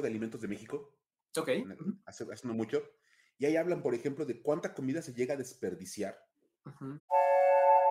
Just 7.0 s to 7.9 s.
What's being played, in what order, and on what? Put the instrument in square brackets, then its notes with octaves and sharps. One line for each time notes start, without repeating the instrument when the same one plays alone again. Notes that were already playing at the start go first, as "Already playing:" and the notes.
[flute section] C#5 F5 F#5 A5